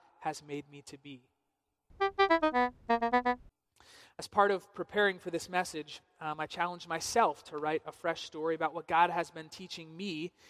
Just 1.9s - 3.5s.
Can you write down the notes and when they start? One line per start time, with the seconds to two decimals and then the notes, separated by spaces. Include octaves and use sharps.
2.01 G4
2.19 G4
2.30 E4
2.43 D#4
2.54 B3
2.90 A#3
3.02 A#3
3.13 B3
3.26 B3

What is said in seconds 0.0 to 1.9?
has made me to be.